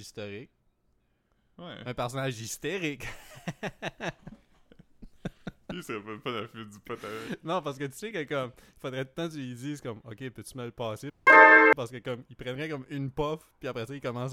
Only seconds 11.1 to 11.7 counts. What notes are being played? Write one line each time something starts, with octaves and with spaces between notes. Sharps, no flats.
D#4 A4 C5